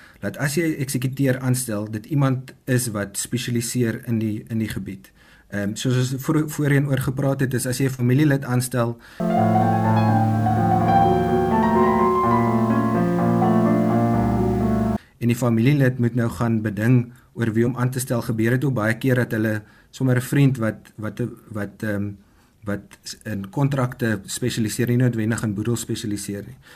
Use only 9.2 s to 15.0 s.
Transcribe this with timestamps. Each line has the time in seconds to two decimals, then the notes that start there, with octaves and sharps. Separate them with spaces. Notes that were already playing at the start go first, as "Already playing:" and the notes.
Already playing: F3 A3 E5
9.30 F5
9.37 A2 F#5
9.55 F#5
9.61 A3 G5
9.73 G#5
9.84 A2 A5
9.96 G#5
10.08 D3 G5
10.32 D#2
10.46 F#5
10.56 F3 G5
10.71 F#5
10.80 D#2
10.88 G5
11.04 F#3
11.28 B2
11.51 A3 A5
11.63 A#5
11.75 B2 C6
11.83 A#5
11.86 B5
11.99 F#3 C6
12.15 C6
12.23 A#2
12.31 B5
12.47 A3
12.70 C#4
12.94 F3
13.18 A#2
13.41 A3 F#5
13.65 D4
13.90 A#2
14.13 C2
14.37 F#3
14.61 A3